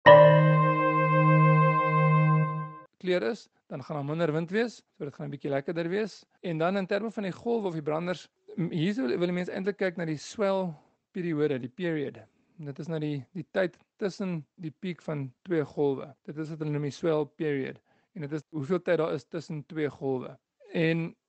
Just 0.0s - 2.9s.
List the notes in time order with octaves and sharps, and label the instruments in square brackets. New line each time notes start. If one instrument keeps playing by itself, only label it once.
[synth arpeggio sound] D#3 [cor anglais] C5 [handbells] D5 B5 A#6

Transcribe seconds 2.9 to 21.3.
kleur is, dan gaan daar minder wind wees, so dit gaan 'n bietjie lekkerder wees. En dan in terme van die golf of die branders, hier wil mense eintlik kyk na die swell periode, die period. Dit is nou die die tyd tussen die piek van twee golwe. Dit is wat hulle noem die swell period. En dit is hoeveel tyd daar is tussen twee golwe. En